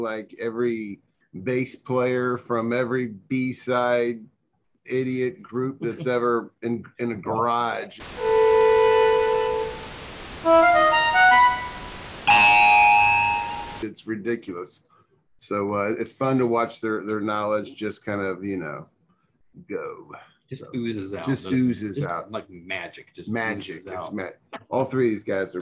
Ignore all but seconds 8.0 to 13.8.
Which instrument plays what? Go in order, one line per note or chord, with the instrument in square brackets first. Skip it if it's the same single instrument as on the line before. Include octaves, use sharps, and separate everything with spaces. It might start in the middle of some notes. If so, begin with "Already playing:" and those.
[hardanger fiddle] A4 B4
[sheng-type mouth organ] E4
F5
D#5
A#5
F#5
B5
[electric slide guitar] G#5 A#5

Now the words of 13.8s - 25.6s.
It's ridiculous. So uh, it's fun to watch their their knowledge just kind of you know go Just oozes out. just oozes Just out. like magic. Just magic. It's ma- all three of these guys are